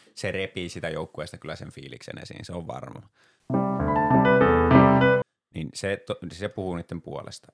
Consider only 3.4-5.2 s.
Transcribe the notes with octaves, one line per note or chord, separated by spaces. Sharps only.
C3 G3
D2
B5
A5
C3 G3 A5
B4
E2 A4
C3 G3
B4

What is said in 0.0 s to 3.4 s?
se repii sitä joukkueesta kyllä sen fiiliksen esiin, se on varma.